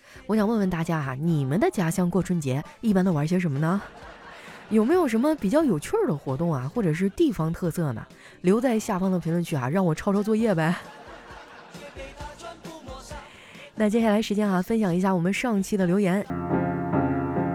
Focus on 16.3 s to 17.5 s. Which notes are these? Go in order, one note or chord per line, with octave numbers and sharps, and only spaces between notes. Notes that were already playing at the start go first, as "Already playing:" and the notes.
Already playing: F2 C#3 F3
F2 C#3 F3
F2 C#3 F3
C#3 F3